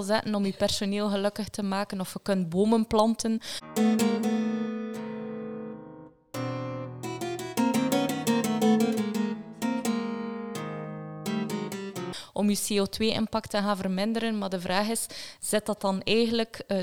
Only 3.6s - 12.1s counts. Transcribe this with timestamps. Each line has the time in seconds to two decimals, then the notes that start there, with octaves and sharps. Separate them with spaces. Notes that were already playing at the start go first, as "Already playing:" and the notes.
Already playing: D#2 D#3
3.76 A3 B3
3.99 G#3 A#3
4.23 A3 B3
4.94 E2 C3 D#3
6.34 E2 B2 C4 D4
7.03 E4 F#4
7.21 F4 G4
7.39 E4 F#4
7.57 A#3 C4
7.74 G2 D#3 A#3 C4
7.92 B3 C#4
8.09 B3 C#4
8.27 A#3 C4
8.44 A3 B3
8.62 A3 B3
8.80 A#3 C4
8.92 A3
8.97 G#3 A#3
9.14 A2 E3 G#3 A#3
9.62 A#3 C4
9.85 G#3 A#3
10.55 G#2 D#3
11.26 G3 A3
11.50 F#3 G#3
11.72 G3
11.96 C#3 F3 F#3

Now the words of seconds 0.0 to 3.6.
zetten om je personeel gelukkig te maken, of je kunt bomen planten